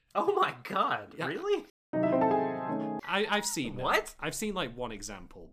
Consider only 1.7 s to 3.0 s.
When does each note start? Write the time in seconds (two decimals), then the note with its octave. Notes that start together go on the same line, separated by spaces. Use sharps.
1.93 C3 D#3 F#3 D#4 D#5
2.03 E4 E5
2.12 C4 C5
2.21 A4 A5
2.31 G#4 G#5
2.68 D#3 A3 C#4